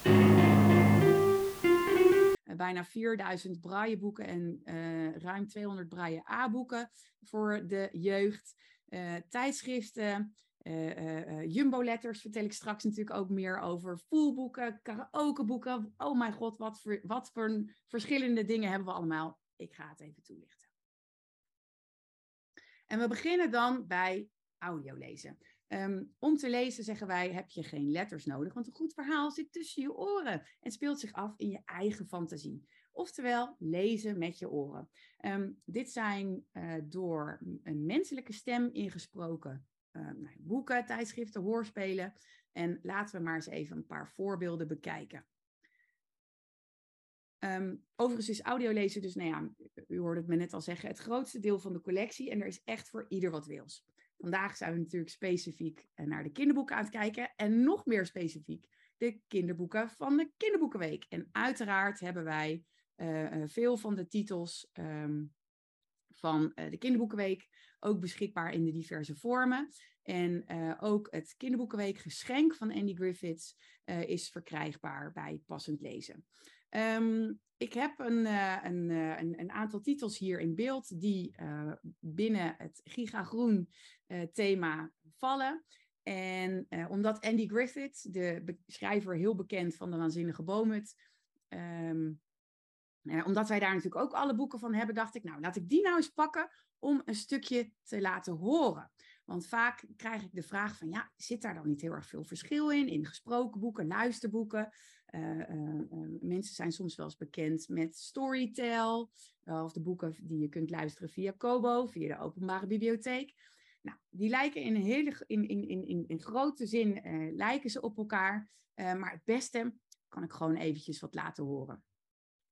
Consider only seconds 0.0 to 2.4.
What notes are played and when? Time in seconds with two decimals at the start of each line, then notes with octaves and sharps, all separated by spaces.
0.06 G#2 D#3 G#3 C#4 F#4
0.38 F4
0.69 F4
1.01 G4
1.64 F4
1.87 G4
1.96 F#4
2.12 G4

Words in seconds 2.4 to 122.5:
bijna 4.000 brailleboeken en ruim 200 braille A-boeken voor de jeugd. tijdschriften, uh, Jumbo-letters vertel ik straks natuurlijk ook meer over. Voelboeken, karaokeboeken. Oh mijn god, wat voor, wat voor verschillende dingen hebben we allemaal. Ik ga het even toelichten. En we beginnen dan bij audio lezen. Ehm, om te lezen zeggen wij, heb je geen letters nodig, want een goed verhaal zit tussen je oren en speelt zich af in je eigen fantasie. Oftewel, lezen met je oren. Ehm, dit zijn door een menselijke stem ingesproken uh, nou, boeken, tijdschriften, hoorspelen. En laten we maar eens even een paar voorbeelden bekijken. Um, overigens is audiolezen dus, nou ja, u hoorde het me net al zeggen, het grootste deel van de collectie. En er is echt voor ieder wat wils. Vandaag zijn we natuurlijk specifiek eh, naar de kinderboeken aan het kijken. En nog meer specifiek de kinderboeken van de Kinderboekenweek. En uiteraard hebben wij uh, veel van de titels um, van de Kinderboekenweek, ook beschikbaar in de diverse vormen. En ook het Kinderboekenweek geschenk van Andy Griffiths is verkrijgbaar bij Passend Lezen. Um, ik heb een, een, een, een, aantal titels hier in beeld die binnen het gigagroen thema vallen. En omdat Andy Griffiths, de schrijver heel bekend van de Waanzinnige Boomhut, um, uh, omdat wij daar natuurlijk ook alle boeken van hebben, dacht ik, nou, laat ik die nou eens pakken om een stukje te laten horen. Want vaak krijg ik de vraag van, ja, zit daar dan niet heel erg veel verschil in? In gesproken boeken, luisterboeken. Uh, uh, mensen zijn soms wel eens bekend met Storytel, of de boeken die je kunt luisteren via Kobo, via de openbare bibliotheek. Nou, die lijken in, hele, in, in, in, in grote zin lijken ze op elkaar, maar het beste kan ik gewoon eventjes wat laten horen.